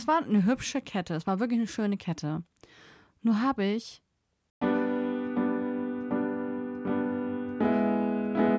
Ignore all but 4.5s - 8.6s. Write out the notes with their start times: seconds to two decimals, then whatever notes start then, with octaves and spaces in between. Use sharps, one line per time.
4.61 G3 B3 D4
5.36 G3 B3 D4
6.11 G3 B3 D4
6.85 G3 B3 D4
7.60 G#3 B3 E4
8.35 G#3 B3 E4